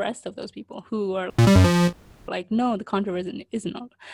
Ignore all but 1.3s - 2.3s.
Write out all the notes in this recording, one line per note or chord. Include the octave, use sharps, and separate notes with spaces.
A#2
G3
F#2
F3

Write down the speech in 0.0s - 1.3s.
rest of those people who are